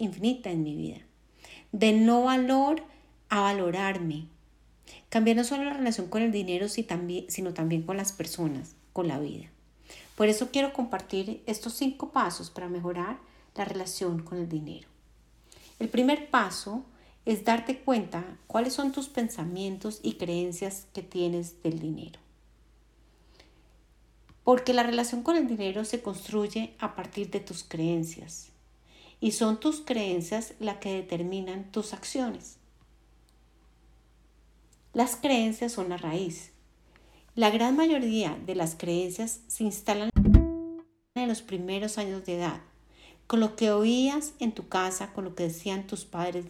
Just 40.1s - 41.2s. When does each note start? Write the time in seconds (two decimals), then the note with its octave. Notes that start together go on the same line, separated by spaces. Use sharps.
40.16 G3
40.25 G#3
40.34 E4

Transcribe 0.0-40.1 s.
infinita en mi vida, del no valor a valorarme. Cambié no solo la relación con el dinero, sino también con las personas, con la vida. Por eso quiero compartir estos cinco pasos para mejorar la relación con el dinero. El primer paso es darte cuenta cuáles son tus pensamientos y creencias que tienes del dinero. Porque la relación con el dinero se construye a partir de tus creencias y son tus creencias las que determinan tus acciones. Las creencias son la raíz la gran mayoría de las creencias se instalan